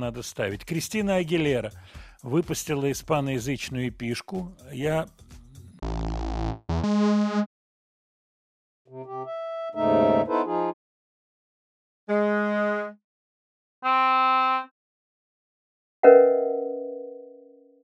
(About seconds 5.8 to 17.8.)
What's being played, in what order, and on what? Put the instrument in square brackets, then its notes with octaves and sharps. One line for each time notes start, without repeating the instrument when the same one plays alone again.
[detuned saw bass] A1
E2
G#3
[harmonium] C3
C3 G4
E5
D#2 G#2 C#3 A3 D#4 E5
B3 D#4 E4 A4 B4 C5
F3 D#4 F4 G#4
[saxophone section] G#3
[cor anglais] C4
[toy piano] C#4 A#4 B4 D#5 E5 F#5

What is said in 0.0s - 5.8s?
надо ставить. Кристина Агилера выпустила испаноязычную эпишку. Я,